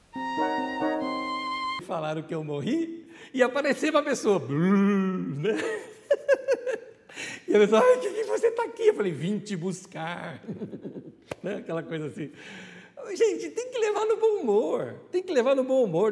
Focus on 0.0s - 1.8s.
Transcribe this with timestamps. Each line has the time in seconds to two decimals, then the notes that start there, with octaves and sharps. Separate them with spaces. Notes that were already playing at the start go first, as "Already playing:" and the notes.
0.15 C4 A#5
0.37 D#4 A#4 C#5 F#5
0.58 C4
0.80 D#4 A#4 C#5 F#5
1.02 C4 C6